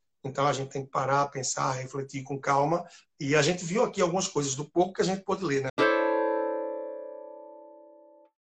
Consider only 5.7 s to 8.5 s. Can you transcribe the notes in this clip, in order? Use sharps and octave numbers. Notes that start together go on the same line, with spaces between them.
D4 E4 A4 A#4 C5 C#5